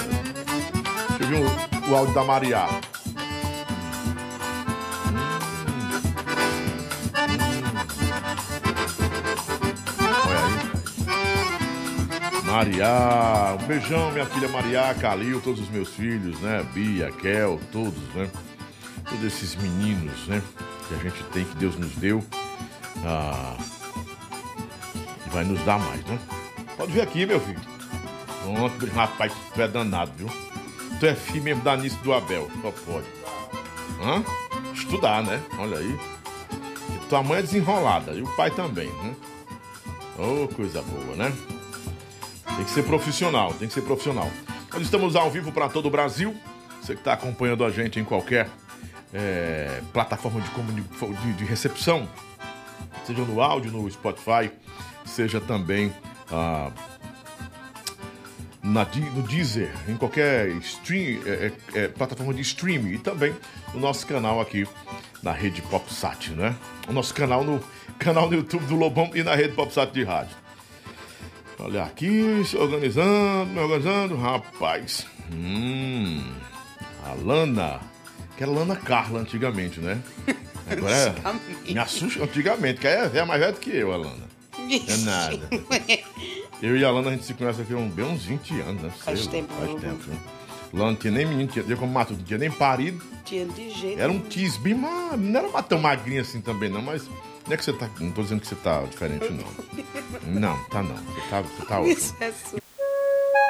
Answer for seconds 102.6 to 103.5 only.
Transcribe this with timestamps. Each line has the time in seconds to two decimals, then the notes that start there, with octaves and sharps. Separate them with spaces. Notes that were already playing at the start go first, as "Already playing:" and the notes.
102.79 C#5
103.35 G#5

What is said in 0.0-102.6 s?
eu ver o, o áudio da Maria. Maria, um beijão, minha filha Maria, Calil, todos os meus filhos, né? Bia, Kel, todos, né? Todos esses meninos, né? Que a gente tem, que Deus nos deu. Ah, e vai nos dar mais, né? Pode vir aqui, meu filho. Pronto, rapaz, tu é danado, viu? Tu é filho mesmo da Nice do Abel, só pode. Hã? Estudar, né? Olha aí. E tua mãe é desenrolada, e o pai também, né? Oh, coisa boa, né? Tem que ser profissional, tem que ser profissional. Nós estamos ao vivo para todo o Brasil. Você que está acompanhando a gente em qualquer é, plataforma de, de, de, recepção, seja no áudio, no Spotify, seja também ah, na, no Deezer, em qualquer stream, é, é, é, plataforma de streaming e também no nosso canal aqui na rede PopSat, né? O nosso canal no canal no YouTube do Lobão e na rede PopSat de rádio. Olha aqui, se organizando, me organizando, rapaz. Hum, a Lana, que era Lana Carla antigamente, né? Agora é, me assusta antigamente, que é, é mais velho do que eu, a Lana. É nada. Eu e a Lana, a gente se conhece aqui há uns, bem uns 20 anos, né? Faz Sei, tempo. Faz tempo, né? Lana não tinha nem menino, tinha, como mato, não tinha nem parido. Tinha de jeito. Era um tis bem, mas não era tão magrinha assim também, não, mas não é que você tá. Não tô dizendo que você tá diferente, não. Não, tá não. Você tá, você tá Isso é sua.